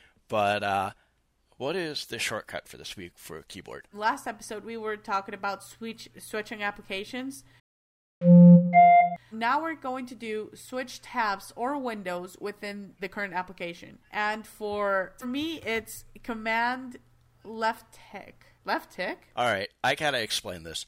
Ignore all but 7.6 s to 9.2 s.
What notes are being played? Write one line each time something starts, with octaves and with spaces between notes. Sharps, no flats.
F3
F5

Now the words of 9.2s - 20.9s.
Now we're going to do switch tabs or windows within the current application. And for, for me, it's Command left tick. Left tick? All right, I got to explain this.